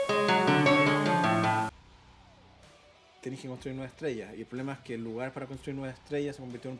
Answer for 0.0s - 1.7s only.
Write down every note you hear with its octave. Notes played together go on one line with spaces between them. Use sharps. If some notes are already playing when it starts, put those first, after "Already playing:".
Already playing: C#5
G#3
F#3
D3
D3 C#5
G#3
F3
A2
A2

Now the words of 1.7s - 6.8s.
tenéis que construir nuevas estrellas. Y el problema es que el lugar para construir nuevas estrellas se convirtió en un